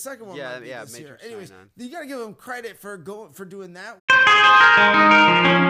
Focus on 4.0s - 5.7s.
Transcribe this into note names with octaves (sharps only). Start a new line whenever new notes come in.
C5
G#4
C5
A#4
G#3
D#4
A#4
F3
C#4